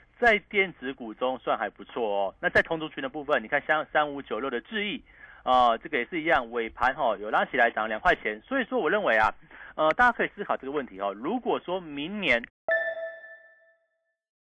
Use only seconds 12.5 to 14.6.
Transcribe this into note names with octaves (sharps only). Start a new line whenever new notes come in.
E5 A6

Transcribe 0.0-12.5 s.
在电子股中算还不错哦。那在同族群的部分，你看像三五九六的智易啊，这个也是一样，尾盘哈有拉起来涨两块钱，所以说我认为啊，呃，大家可以思考这个问题哦，如果说明年。